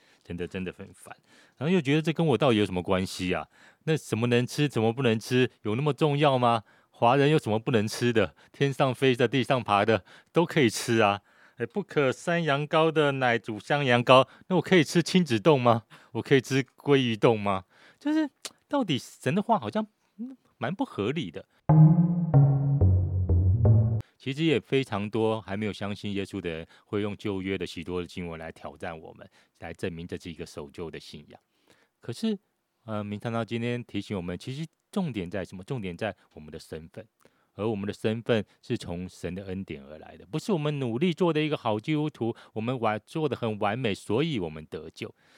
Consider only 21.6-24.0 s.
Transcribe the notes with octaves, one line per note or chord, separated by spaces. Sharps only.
D#3
F3
C#3
F#2
F2
F#2
A#2
A2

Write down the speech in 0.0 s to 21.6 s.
真的真的很烦。然后又觉得这跟我到底有什么关系啊？那什么能吃，什么不能吃，有那么重要吗？华人有什么不能吃的？天上飞的、地上爬的都可以吃啊！哎，不可山羊羔的奶煮香羊羔，那我可以吃亲子冻吗？我可以吃鲑鱼冻吗？就是。到底神的话好像蛮不合理的，